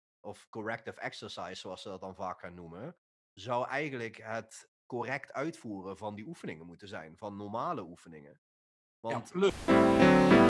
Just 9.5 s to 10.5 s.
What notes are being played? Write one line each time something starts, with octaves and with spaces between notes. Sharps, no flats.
A2 G3 C4 E4
D3 F#3 C4
A2 G3 B3 E4